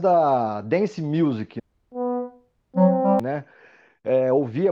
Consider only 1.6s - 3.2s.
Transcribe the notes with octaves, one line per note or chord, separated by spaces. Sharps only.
B3
F#3 C4
G3